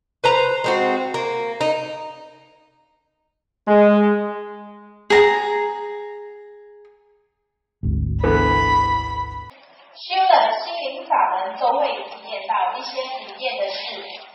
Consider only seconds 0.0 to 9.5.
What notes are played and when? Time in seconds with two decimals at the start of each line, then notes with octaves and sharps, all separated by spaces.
0.24 B4 C5 A#5
0.64 G#3 C4 F#4
1.14 A#3
1.61 D#4
3.68 G#3
5.10 G#4 A#5
7.83 G#1 D2
8.23 D3 E3 B3 B5